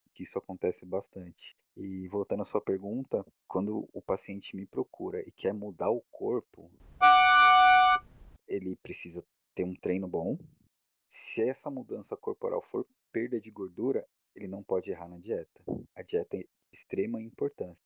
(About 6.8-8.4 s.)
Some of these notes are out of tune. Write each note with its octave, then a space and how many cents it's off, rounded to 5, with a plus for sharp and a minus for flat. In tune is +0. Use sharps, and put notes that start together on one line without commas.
F#5 +0 D6 +10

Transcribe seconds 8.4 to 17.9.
ele precisa ter um treino bom. Se essa mudança corporal for perda de gordura, ele não pode errar na dieta. A dieta extrema importância.